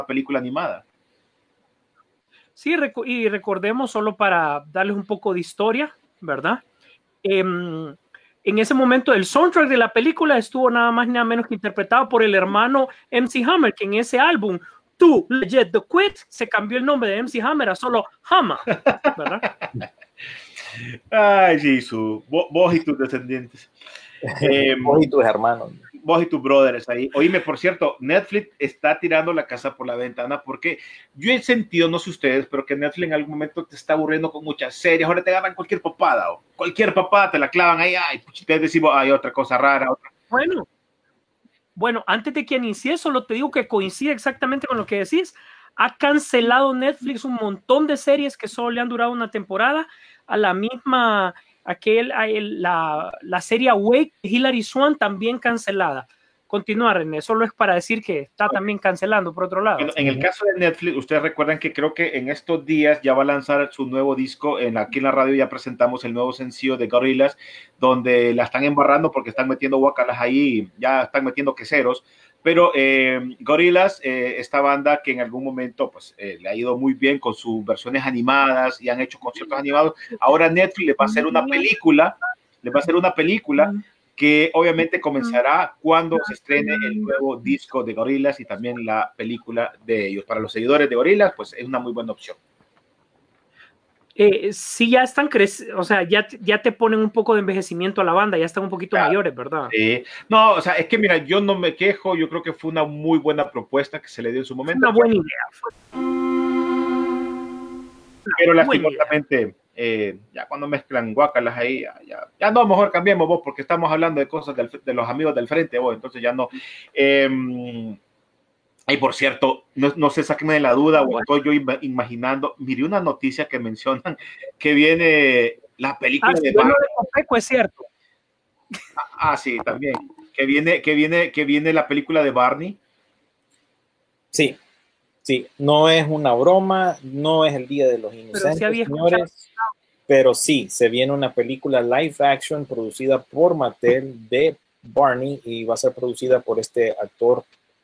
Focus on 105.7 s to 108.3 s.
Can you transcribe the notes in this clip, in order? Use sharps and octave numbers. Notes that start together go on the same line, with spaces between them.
C4 F4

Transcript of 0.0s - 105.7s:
película animada. Sí, y recordemos solo para darles un poco de historia, ¿verdad? Em, en ese momento el soundtrack de la película estuvo nada más ni nada menos que interpretado por el hermano MC Hammer, que en ese álbum, tú, Legit The Quit, se cambió el nombre de MC Hammer a solo Hammer, ¿verdad? Ay, Jesús, vos, vos y tus descendientes. Eh, Vos y tus hermanos. Vos y tus brothers ahí. Oíme, por cierto, Netflix está tirando la casa por la ventana porque yo he sentido, no sé ustedes, pero que Netflix en algún momento te está aburriendo con muchas series. Ahora te agarran cualquier papada o cualquier papada te la clavan ahí. Ay, puch, te decimos, hay otra cosa rara. Bueno, bueno, antes de que inicie, solo te digo que coincide exactamente con lo que decís. Ha cancelado Netflix un montón de series que solo le han durado una temporada. A la misma, aquel, a el- la, la serie Awake de Hilary Swan también cancelada. Continúa, René, solo es para decir que está también cancelando por otro lado. En, en el caso de Netflix, ustedes recuerdan que creo que en estos días ya va a lanzar su nuevo disco. En, aquí en la radio ya presentamos el nuevo sencillo de Gorillaz, donde la están embarrando porque están metiendo guacalas ahí, ya están metiendo queseros. Pero eh, Gorillaz, eh, esta banda que en algún momento pues, eh, le ha ido muy bien con sus versiones animadas y han hecho conciertos animados, ahora Netflix le va a hacer una película, le va a hacer una película que obviamente comenzará cuando se estrene el nuevo disco de Gorillaz y también la película de ellos. Para los seguidores de Gorillaz, pues es una muy buena opción. Eh, sí, ya están creciendo, o sea, ya, ya te ponen un poco de envejecimiento a la banda, ya están un poquito Claro. mayores, ¿verdad? Sí. No, o sea, es que mira, yo no me quejo, yo creo que fue una muy buena propuesta que se le dio en su Fue momento. una buena idea. Fue